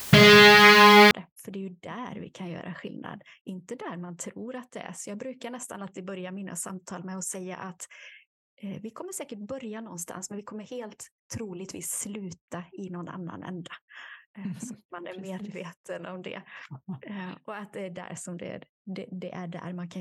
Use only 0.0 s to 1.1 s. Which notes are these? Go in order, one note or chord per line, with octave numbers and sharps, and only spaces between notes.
G#3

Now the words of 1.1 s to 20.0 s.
det. För det är ju där vi kan göra skillnad, inte där man tror att det är. Så jag brukar nästan alltid börja mina samtal med att säga att eh, vi kommer säkert börja någonstans, men vi kommer helt troligtvis sluta i någon annan ända. Eh, så att man är medveten om det. Eh, och att det är där som det är, det, det, är där man kan